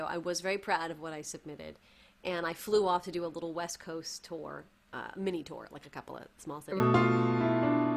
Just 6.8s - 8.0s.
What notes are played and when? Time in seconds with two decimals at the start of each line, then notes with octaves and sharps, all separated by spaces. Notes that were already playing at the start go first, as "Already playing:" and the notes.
Already playing: B2 A3 A4
6.94 F4
7.40 E4
7.63 D4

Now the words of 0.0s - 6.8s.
I was very proud of what I submitted, and I flew off to do a little West Coast tour. Uh, mini tour, like a couple of small cities.